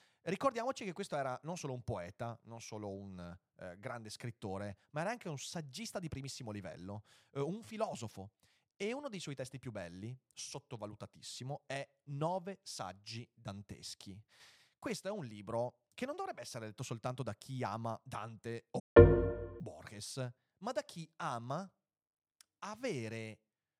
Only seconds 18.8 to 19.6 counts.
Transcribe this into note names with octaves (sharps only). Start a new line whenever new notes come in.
G#1 F#2 F4 A#4 D5